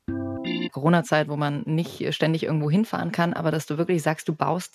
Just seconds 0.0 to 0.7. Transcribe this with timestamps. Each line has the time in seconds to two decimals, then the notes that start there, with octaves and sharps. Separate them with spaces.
0.08 G2 C4 E4
0.45 F3 A#3 D4 F4